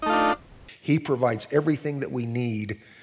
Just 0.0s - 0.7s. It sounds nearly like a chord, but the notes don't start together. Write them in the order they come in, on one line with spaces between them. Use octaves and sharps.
D#4 A3 F4 D4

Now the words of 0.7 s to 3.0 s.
He provides everything that we need